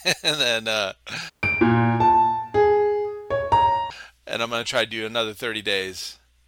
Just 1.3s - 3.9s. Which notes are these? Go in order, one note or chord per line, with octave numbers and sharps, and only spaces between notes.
D7
A#2
A5
G#4
C#5
A#5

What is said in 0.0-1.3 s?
and then uh,